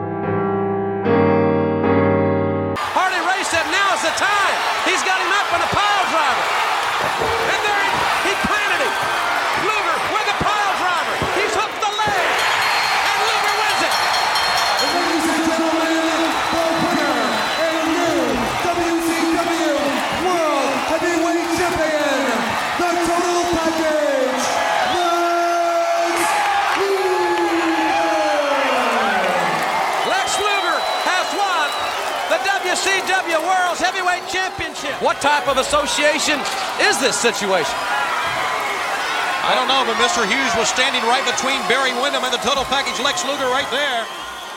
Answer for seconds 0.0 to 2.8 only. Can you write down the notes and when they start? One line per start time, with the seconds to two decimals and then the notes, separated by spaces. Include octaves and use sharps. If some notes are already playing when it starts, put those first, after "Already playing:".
Already playing: G#2 E3 G3
0.23 G#2 E3 G3
1.03 G2 D#3 A#3 C#4 G#4
1.83 G2 D#3 A#3 C#4 G#4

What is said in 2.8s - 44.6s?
Harley Race said, now's the time. What type of association is this situation? I don't know, but Mr. Hughes was standing right between Barry Windham and the total package Lex Luger right there.